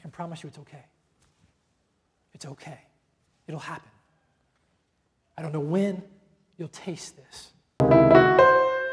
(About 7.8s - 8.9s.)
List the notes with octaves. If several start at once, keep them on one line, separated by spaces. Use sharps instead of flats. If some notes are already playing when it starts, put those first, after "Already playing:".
Already playing: C#2 C3 D#3 G#3
E4
E4
F#4
C5